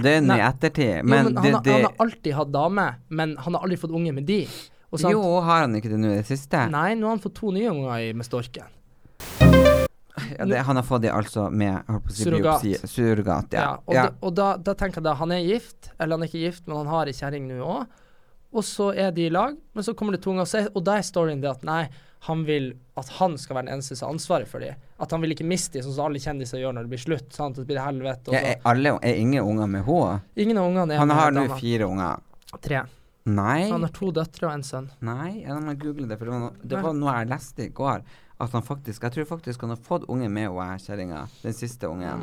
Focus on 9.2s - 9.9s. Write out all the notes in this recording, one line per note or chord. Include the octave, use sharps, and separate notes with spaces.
D2 C3 F3 D#5
C5
D5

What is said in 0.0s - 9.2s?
Det er nå i ettertid, jo, men, det, han, det, har- det han har alltid hatt dame, men han har aldri fått unge med de. Jo, har han ikke det nå i det siste? Nei, nå har han fått to nye unger med storken.